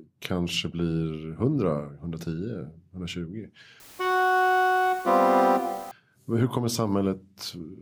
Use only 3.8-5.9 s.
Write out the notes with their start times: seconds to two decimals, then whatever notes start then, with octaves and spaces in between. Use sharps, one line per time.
4.00 F#4 F#5
5.06 G3 B3 C4 F4 G4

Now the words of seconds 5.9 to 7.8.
Hur kommer samhället